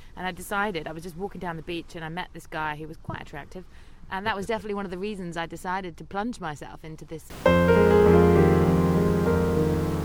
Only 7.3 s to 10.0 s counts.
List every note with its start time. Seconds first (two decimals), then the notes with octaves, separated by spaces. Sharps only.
7.46 F2 C5
7.68 A#4
7.75 G#3
7.90 G#4
8.06 F2
8.13 F4
8.35 D#3 G4
8.65 F2
8.95 G#3
9.25 F2 A#4
9.56 D#3